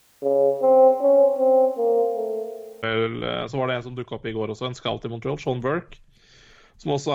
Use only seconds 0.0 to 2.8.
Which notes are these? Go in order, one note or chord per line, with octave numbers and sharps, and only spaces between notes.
C#3
C4
C#4
C4
A#3
A3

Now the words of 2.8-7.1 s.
vel, eh, så var det en som dukka opp i går også, en scout i Montreal, Sean Burke. Som også